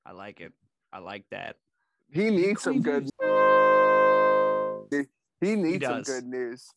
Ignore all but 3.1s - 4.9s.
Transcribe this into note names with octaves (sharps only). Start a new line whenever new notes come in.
G#1 D#4 C5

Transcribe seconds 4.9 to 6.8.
news. He needs some good news.